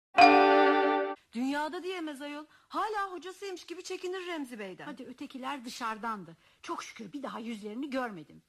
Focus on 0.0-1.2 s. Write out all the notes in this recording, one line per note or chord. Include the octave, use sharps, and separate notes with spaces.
D4 G4 A4 F5 F#5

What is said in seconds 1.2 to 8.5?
Dünyada diyemez ayol. Hala hocasıymış gibi çekinir Remzi Bey'den. Hadi ötekiler dışarıdandı. Çok şükür bir daha yüzlerini görmedim.